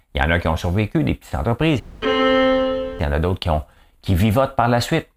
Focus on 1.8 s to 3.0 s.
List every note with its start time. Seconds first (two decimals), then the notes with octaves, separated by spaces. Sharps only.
2.02 C4 A4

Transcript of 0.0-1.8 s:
Il y en a qui ont survécu, des petites entreprises.